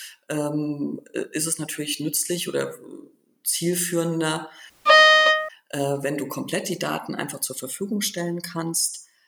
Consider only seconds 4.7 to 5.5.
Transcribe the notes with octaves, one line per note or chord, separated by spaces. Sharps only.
D#5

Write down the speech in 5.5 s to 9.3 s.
äh, wenn du komplett die Daten einfach zur Verfügung stellen kannst,